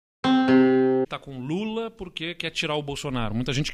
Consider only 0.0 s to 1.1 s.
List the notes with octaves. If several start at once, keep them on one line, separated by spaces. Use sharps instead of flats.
C4
C3